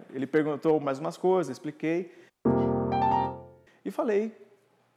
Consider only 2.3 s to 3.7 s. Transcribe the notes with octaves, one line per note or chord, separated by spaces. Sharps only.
F2 C3 G3 A#3
G5
A5
A#5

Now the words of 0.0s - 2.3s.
Ele perguntou mais umas coisas, expliquei